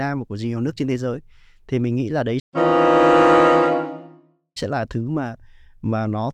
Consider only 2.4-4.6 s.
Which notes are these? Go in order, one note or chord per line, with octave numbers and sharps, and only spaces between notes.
D#3 E3 C4 C#4 D#4 F4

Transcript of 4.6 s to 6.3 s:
sẽ là thứ mà mà nó